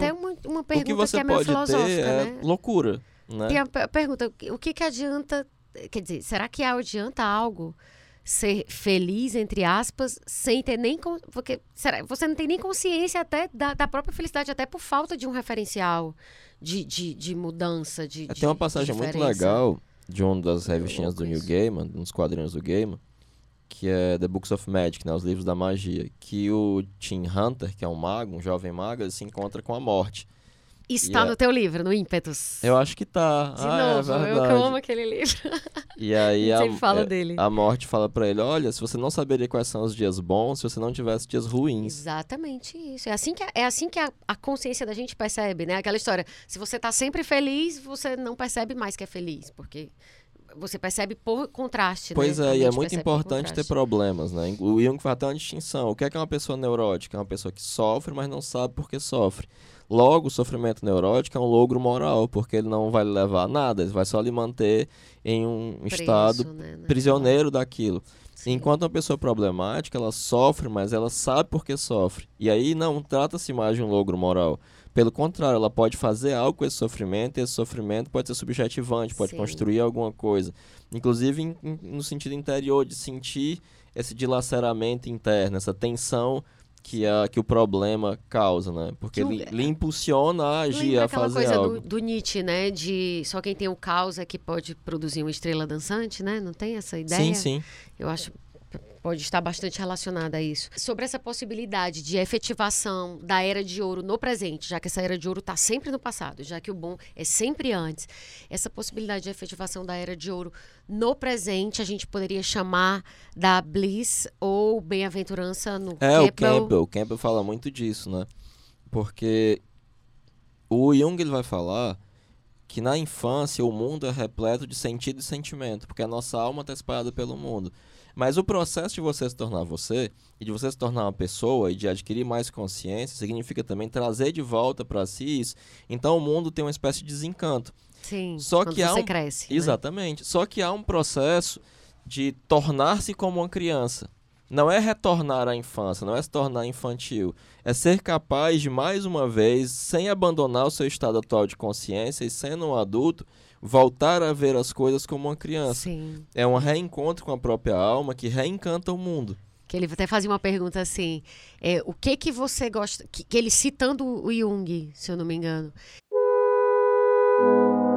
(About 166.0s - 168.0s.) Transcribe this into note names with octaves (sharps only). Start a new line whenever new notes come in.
G#4 B4
G#2 G#3 B3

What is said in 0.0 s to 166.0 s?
até uma, uma o que pergunta você que é meio pode filosófica, ter é né? loucura, né? Tem a pe- pergunta, o que- que adianta, quer dizer, será que adianta algo ser feliz, entre aspas, sem ter nem, porque será, você não tem nem consciência até da, da própria felicidade, até por falta de um referencial de, de, de mudança, de, É, Tem uma passagem muito legal de uma das revistinhas do New. Gaiman, nos quadrinhos do Gaiman, que é The Books of Magic, né, os livros da magia, que o Tim Hunter, que é um mago, um jovem mago, ele se encontra com a morte. Está E é- no teu livro, no Ímpetus. Eu acho que tá. De ah, novo, é eu amo aquele livro. E aí a, fala é, dele. a morte fala pra ele, olha, se você não saberia quais são os dias bons, se você não tivesse dias ruins. Exatamente isso. É assim que, é assim que a, a consciência da gente percebe, né? Aquela história. Se você tá sempre feliz, você não percebe mais que é feliz, porque você percebe por contraste, Pois né? É, e é muito importante ter problemas, né? O Jung faz até uma distinção. O que é que é uma pessoa neurótica? É uma pessoa que sofre, mas não sabe por que sofre. Logo, o sofrimento neurótico é um logro moral, porque ele não vai levar a nada, ele vai só lhe manter em um estado né, prisioneiro daquilo. Sim. Enquanto uma pessoa problemática, ela sofre, mas ela sabe por que sofre. E aí não trata-se mais de um logro moral. Pelo contrário, ela pode fazer algo com esse sofrimento, e esse sofrimento pode ser subjetivante, pode Sim. construir alguma coisa. Inclusive em- em- no sentido interior, de sentir esse dilaceramento interno, essa tensão que, a, que o problema causa, né? Porque Que ele lhe impulsiona a agir, a fazer coisa algo. do, do Nietzsche, né? De só quem tem o caos é que pode produzir uma estrela dançante, né? Não tem essa ideia? Sim, sim. Eu acho pode estar bastante relacionada a isso. Sobre essa possibilidade de efetivação da era de ouro no presente, já que essa era de ouro está sempre no passado, já que o bom é sempre antes, essa possibilidade de efetivação da era de ouro no presente a gente poderia chamar da bliss ou bem-aventurança no É, o Campbell. Campbell. O Campbell fala muito disso, né? Porque o Jung ele vai falar que na infância o mundo é repleto de sentido e sentimento, porque a nossa alma está espalhada pelo mundo. Mas o processo de você se tornar você, e de você se tornar uma pessoa, e de adquirir mais consciência, significa também trazer de volta para si isso. Então o mundo tem uma espécie de desencanto. Sim, Só que há você um- cresce. né? Exatamente. Só que há um processo de tornar-se como uma criança. Não é retornar à infância, não é se tornar infantil. É ser capaz de, mais uma vez, sem abandonar o seu estado atual de consciência e sendo um adulto, voltar a ver as coisas como uma criança. Sim. É um reencontro com a própria alma que reencanta o mundo. Que ele até fazia uma pergunta assim: é, o que que você gosta. Que, que ele citando o Jung, se eu não me engano,